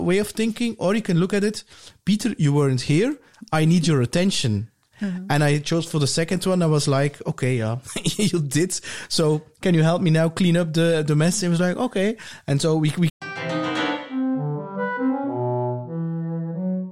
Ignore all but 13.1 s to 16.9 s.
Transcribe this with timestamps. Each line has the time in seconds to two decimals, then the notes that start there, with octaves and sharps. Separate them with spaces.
13.22 G4
13.36 C3 E3 F5
13.49 D#4
13.63 B3 A#4 C5
13.75 B3 D4 E4 F#4 A#4 C#5
14.10 C4
14.36 D3
14.57 G3
14.77 B4
14.99 C4
15.11 C#4
15.25 B2
15.81 E3
16.53 F#3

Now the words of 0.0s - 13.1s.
way of thinking, or you can look at it, Peter, you weren't here. I need your attention. And I chose for the second one. I was like, okay, yeah, you did. So can you help me now clean up the, the mess? He was like, okay. And so we, we